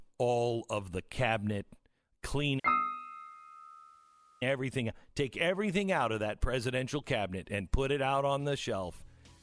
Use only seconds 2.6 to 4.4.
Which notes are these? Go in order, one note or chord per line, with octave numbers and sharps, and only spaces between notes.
D#6 E6 C7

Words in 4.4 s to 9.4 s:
everything, take everything out of that presidential cabinet and put it out on the shelf